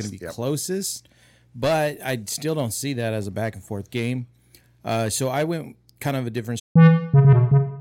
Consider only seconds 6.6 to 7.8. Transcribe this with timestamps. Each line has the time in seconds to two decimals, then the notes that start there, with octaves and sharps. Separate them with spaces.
6.75 E3
7.14 C#3
7.25 C#3
7.33 B2
7.51 C#3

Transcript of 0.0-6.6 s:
going to be yep. closest, but I still don't see that as a back and forth game. Uh, so I went kind of a different